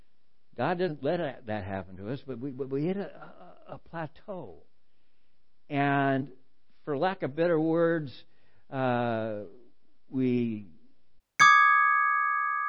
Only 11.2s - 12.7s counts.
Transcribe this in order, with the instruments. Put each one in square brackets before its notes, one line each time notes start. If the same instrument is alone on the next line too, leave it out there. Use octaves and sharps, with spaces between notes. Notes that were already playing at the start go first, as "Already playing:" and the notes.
[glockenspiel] D6 D#6 G#6 C#7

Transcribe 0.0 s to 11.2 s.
God doesn't let that happen to us, but we, but we hit a, a, a plateau. And for lack of better words, uh, we